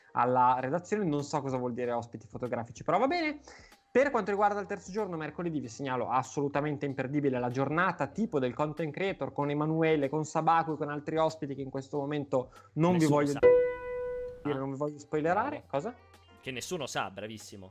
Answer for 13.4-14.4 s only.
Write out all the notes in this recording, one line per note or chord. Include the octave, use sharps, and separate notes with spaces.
B4